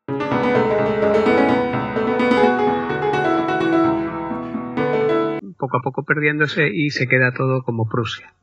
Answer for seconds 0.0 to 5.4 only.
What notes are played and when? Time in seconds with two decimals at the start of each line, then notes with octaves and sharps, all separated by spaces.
0.08 C#3
0.20 D4
0.31 C#2 B3
0.43 B3
0.55 C#2 A3
0.70 G#3
0.78 C#2
0.86 A3
1.02 F#2 G#3
1.14 A3
1.25 E3 B3
1.37 C#4
1.49 C#2 B3
1.73 C#2
1.96 B2 A3
2.07 B3
2.19 B2 B3
2.31 B3
2.37 G#4
2.43 B2 F#4
2.59 G#4
2.67 E2
2.89 D3 F#4
3.02 G#4
3.13 D3 F#4
3.24 E4
3.37 E3 E4
3.48 F#4
3.60 E3 F#4
3.72 E4
3.84 C#2
4.07 E3
4.30 B2
4.54 B2
4.77 D3 B3
4.93 A3
5.01 D3
5.09 E4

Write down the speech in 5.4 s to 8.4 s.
poco a poco perdiéndose y se queda todo como Prusia.